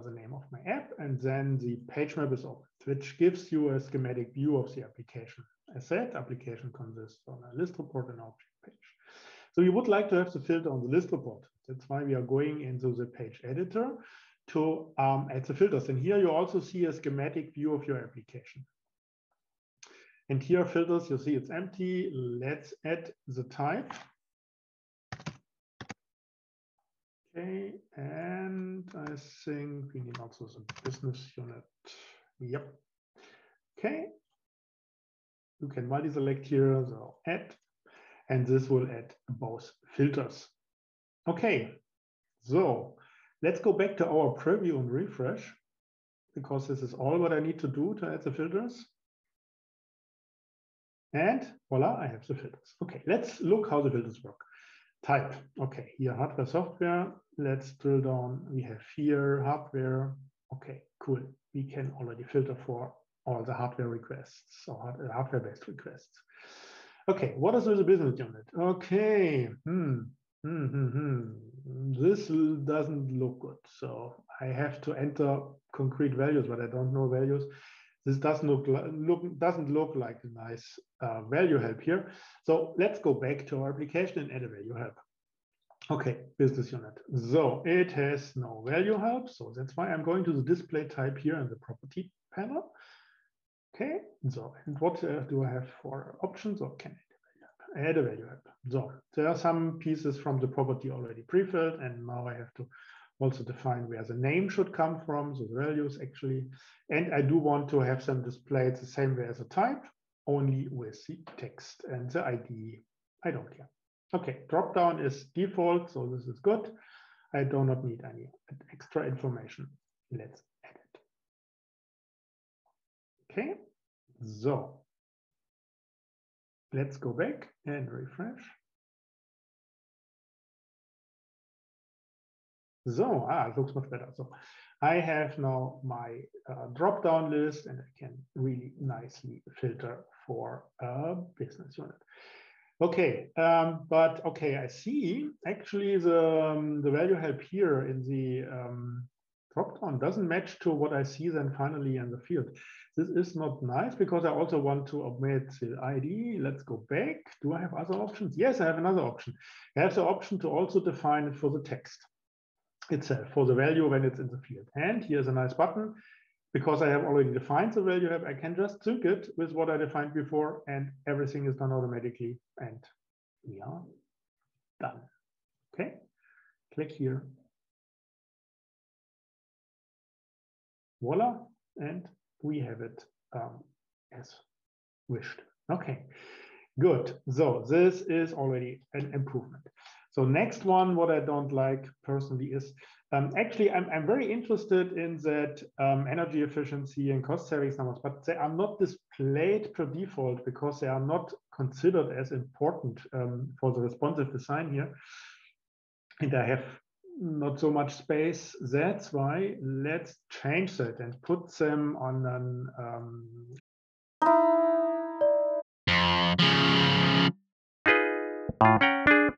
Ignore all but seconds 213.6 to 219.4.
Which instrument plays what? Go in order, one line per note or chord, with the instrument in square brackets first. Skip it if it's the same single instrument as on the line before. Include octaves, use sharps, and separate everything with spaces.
[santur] D#4 E4
[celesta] D5
[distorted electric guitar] F2
C#3 F3
[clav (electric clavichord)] D#4 F4 G#4 B4 D#5
A2 F4
C#4 F#5 G5 A#5
D4 G#4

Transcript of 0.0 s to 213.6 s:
the name of my app, and then the page map is open, which gives you a schematic view of the application. As said, application consists on a list report and object page. So you would like to have the filter on the list report. That's why we are going into the page editor to um, add the filters. And here you also see a schematic view of your application. And here filters, you see it's empty. Let's add the type. Okay, and I think we need also some business unit. Yep. Okay. You can multi-select here, so add, and this will add both filters. Okay, so let's go back to our preview and refresh because this is all what I need to do to add the filters. And voila, I have the filters. Okay, let's look how the filters work. Type. Okay, here hardware, software. Let's drill down. We have here hardware. Okay, cool. We can already filter for all the hardware requests or hardware-based requests. Okay, what is with the business unit? Okay, hmm. Hmm, hmm, hmm. This doesn't look good. So I have to enter concrete values, but I don't know values this doesn't look, look doesn't look like a nice uh, value help here. So let's go back to our application and add a value help. Okay, business unit. So it has no value help. So that's why I'm going to the display type here in the property panel. Okay, so and what uh, do I have for options or can I add a value help? So there are some pieces from the property already pre-filled and now I have to also define where the name should come from, so the values actually. And I do want to have them displayed the same way as a type, only with the text and the ID. I don't care. Okay, dropdown is default, so this is good. I do not need any extra information. Let's edit. Okay, so let's go back and refresh. So, ah, it looks much better. So I have now my uh, drop-down list and I can really nicely filter for a business unit. Okay, um, but okay, I see actually the, um, the value help here in the um, dropdown doesn't match to what I see then finally in the field. This is not nice because I also want to omit the ID. Let's go back. Do I have other options? Yes, I have another option. I have the option to also define it for the text itself for the value when it's in the field. And here's a nice button. Because I have already defined the value I can just sync it with what I defined before and everything is done automatically and we are done. Okay, click here. Voila, and we have it um, as wished. Okay, good. So this is already an improvement. So next one, what I don't like personally is um, actually I'm, I'm very interested in that um, energy efficiency and cost savings numbers, but they are not displayed per default because they are not considered as important um, for the responsive design here. And I have not so much space. That's why let's change that and put them on an, um,